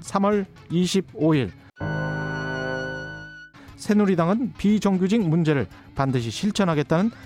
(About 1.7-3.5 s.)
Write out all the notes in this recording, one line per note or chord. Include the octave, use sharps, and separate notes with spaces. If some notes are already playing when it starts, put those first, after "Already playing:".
G#1 C3 F#6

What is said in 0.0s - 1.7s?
3월 25일